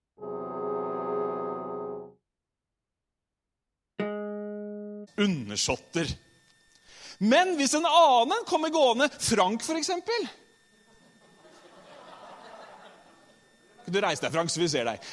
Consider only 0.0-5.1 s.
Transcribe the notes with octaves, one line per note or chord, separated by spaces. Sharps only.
E2 C3 F#3 G#4
G#3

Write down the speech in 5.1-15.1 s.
undersåtter. Men hvis en annen kommer gående, Frank f.eks. Du reiser deg, Frank, så vi ser deg.